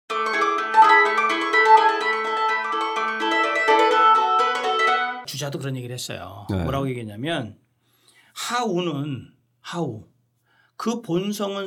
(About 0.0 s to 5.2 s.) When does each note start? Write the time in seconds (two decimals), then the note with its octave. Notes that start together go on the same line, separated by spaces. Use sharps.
0.10 A3 D6
0.26 C#6
0.33 E4 G#4
0.41 D6
0.58 A3
0.74 A5
0.82 E4 G#4
0.89 B5
1.05 A3 C#6
1.17 D6
1.30 E4 G#4 C#6
1.41 C#6
1.53 A3 B5
1.65 A5
1.77 E4 G#4 G#5
1.89 A5
2.01 A3 B5
2.13 C#6
2.24 E4 A4 A5
2.37 A5
2.48 A3 B5
2.64 D6
2.72 E4 A4
2.81 C#6
2.96 A3 D6
3.08 C#6
3.20 E4 A4
3.31 E5
3.44 A3 D5
3.55 E5
3.68 E4 A4 D5
3.79 B4
3.91 B3 A4
4.15 F#4 A4
4.39 B3 B4
4.55 C#5
4.64 F#4 A4
4.79 E5
4.87 B3 F#5